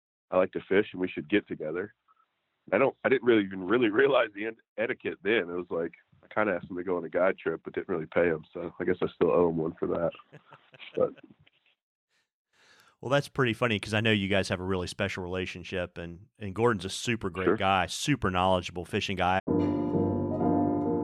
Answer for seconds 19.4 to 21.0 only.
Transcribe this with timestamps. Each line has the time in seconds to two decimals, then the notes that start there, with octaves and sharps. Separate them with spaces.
19.47 G1 G2 F3 A#3
19.93 G1 G2 F3 A#3
20.31 D#5
20.40 G1 G2 F3 A#3 F5
20.85 F3 A#3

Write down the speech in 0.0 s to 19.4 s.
I like to fish, and we should get together." I don't. I didn't really even really realize the etiquette then. It was like I kind of asked him to go on a guide trip, but didn't really pay him. So I guess I still owe him one for that. but well, that's pretty funny because I know you guys have a really special relationship, and and Gordon's a super great sure. guy, super knowledgeable fishing guy.